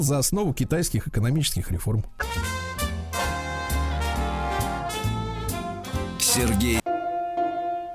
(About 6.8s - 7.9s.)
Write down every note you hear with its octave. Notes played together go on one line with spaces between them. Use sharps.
F4
F4